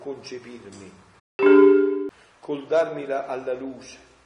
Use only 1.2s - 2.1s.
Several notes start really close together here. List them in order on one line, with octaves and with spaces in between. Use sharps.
G4 D4 G#4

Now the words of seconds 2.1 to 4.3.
col darmi la, alla luce,